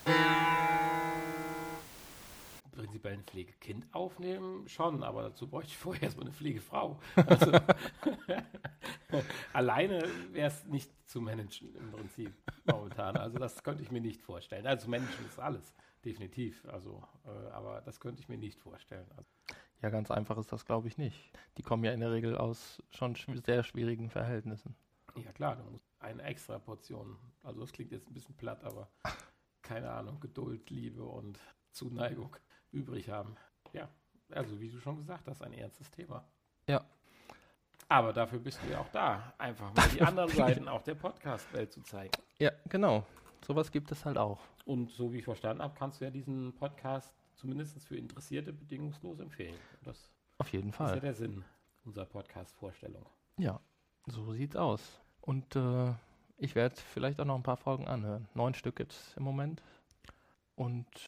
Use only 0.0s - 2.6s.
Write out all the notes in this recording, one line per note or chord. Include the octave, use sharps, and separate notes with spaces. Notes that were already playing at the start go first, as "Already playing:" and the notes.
D#3 E3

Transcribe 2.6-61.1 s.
prinzipiell ein Pflegekind aufnehmen schon, aber dazu bräuchte ich vorher erstmal eine Pflegefrau. Also, alleine wäre es nicht zu managen im Prinzip momentan. Also das könnte ich mir nicht vorstellen. Also managen ist alles, definitiv. Also, äh, aber das könnte ich mir nicht vorstellen. Also, Ja, ganz einfach ist das, glaube ich, nicht. Die kommen ja in der Regel aus schon schw sehr schwierigen Verhältnissen. ja klar, du musst eine extra Portion, also das klingt jetzt ein bisschen platt, aber keine Ahnung, Geduld, Liebe und Zuneigung übrig haben. Ja, also wie du schon gesagt hast, ein ernstes Thema. Ja. Aber dafür bist du ja auch da, einfach mal die anderen Seiten auch der Podcast-Welt zu zeigen. Ja, genau. Sowas gibt es halt auch. Und so wie ich verstanden habe, kannst du ja diesen Podcast zumindest für Interessierte bedingungslos empfehlen. Das Auf jeden ist ja Fall. der Sinn unserer Podcast-Vorstellung. Ja, so sieht's aus. Und äh, ich werde vielleicht auch noch ein paar Folgen anhören. Neun Stück gibt es im Moment. Und